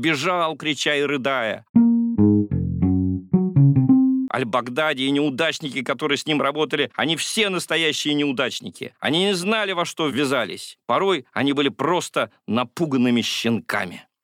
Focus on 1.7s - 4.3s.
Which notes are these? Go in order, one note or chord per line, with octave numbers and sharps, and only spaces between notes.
A#3
G#2
F1
F#2
F#3
C#3
C3
C4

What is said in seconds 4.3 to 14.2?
Аль-Багдади и неудачники, которые с ним работали, они все настоящие неудачники. Они не знали, во что ввязались. Порой они были просто напуганными щенками.